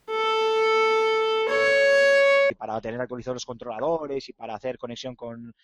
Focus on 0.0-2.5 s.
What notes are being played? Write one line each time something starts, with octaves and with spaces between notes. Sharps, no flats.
A4
C#5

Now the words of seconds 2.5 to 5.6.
y para tener actualizados los controladores y para hacer conexión con